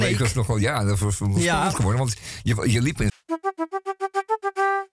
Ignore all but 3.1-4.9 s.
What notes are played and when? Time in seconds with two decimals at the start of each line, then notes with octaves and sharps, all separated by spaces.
3.29 E4
3.44 G4
3.58 E4
3.72 G4
3.86 G4
4.00 G4
4.14 G4
4.29 A4
4.43 G4
4.56 G4